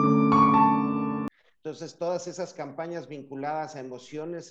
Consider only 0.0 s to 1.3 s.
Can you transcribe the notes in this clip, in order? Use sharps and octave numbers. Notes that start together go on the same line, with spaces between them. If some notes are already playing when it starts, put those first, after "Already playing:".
Already playing: D3 A3 C#4 D6
C#6
C#6
A5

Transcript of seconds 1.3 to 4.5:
Entonces, todas esas campañas vinculadas a emociones